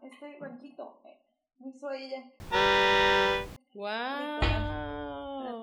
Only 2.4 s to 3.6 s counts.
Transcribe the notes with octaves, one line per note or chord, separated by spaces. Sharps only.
G3 B4 A#5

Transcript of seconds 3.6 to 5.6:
Para ¡Wow!